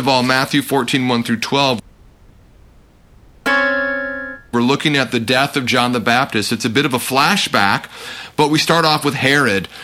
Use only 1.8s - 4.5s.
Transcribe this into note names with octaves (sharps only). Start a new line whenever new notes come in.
C4 C#4 C#5 F6 G#6 A6